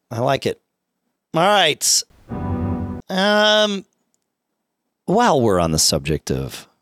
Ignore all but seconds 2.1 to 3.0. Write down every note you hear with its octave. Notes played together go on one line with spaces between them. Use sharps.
F#1 E2 G2 F#3 G3 B3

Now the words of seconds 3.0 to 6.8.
Um, while we're on the subject of